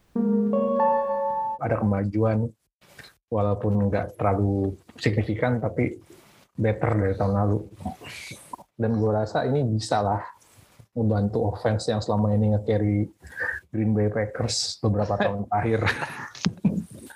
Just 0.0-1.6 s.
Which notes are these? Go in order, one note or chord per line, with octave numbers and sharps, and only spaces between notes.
G#3 A#3
C#5
C#5 A5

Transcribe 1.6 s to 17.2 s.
ada kemajuan walaupun nggak terlalu signifikan tapi better dari tahun lalu. Dan gue rasa ini bisa lah membantu offense yang selama ini nge-carry Green Bay Packers beberapa tahun terakhir.